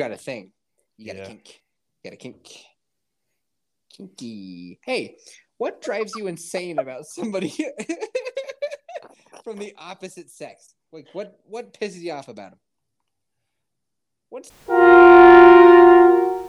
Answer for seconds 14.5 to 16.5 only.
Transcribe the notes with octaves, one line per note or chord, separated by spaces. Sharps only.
F4 F#4 A#4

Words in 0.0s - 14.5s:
got a thing. You got a Yeah. kink. You got a kink. Kinky. Hey, what drives you insane about somebody from the opposite sex? Like, what what pisses you off about them? What's